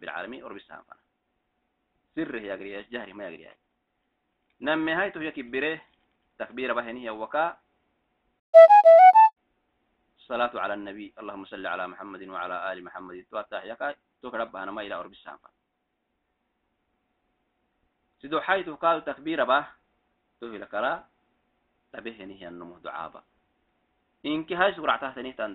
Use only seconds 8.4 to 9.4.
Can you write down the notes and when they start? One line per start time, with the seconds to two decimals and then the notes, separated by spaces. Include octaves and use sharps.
8.54 E5
8.69 G#5
8.85 E5
8.99 F#5
9.15 A5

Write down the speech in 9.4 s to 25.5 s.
الصلاة على النبي. اللهم صل على محمد وعلى آل محمد. تواتح يكا تكرب أنا ما إلى أرب السام سيدو حيث قال تكبير به تو لكرا. تبهنيه النمو دعابا إنك هاي سقرعتها تنين